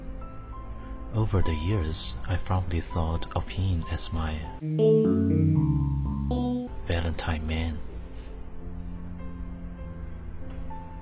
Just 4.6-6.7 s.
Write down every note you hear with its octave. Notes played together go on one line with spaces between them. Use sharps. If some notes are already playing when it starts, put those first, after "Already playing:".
Already playing: D#3
A3
F#2
D#3
C#2
C#2
C#2
B3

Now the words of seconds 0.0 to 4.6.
Over the years, I fondly thought of him as my